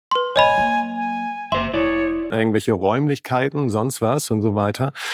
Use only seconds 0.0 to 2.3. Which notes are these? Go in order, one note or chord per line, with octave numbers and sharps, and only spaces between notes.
B4 C6
G#1 B2 C#5 D#5 G#5 B5
F#3 A#3
G#5
F#1 C5 E5 C6
F1 E4 C#5 D5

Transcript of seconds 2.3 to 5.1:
irgendwelche Räumlichkeiten, sonst was und so weiter.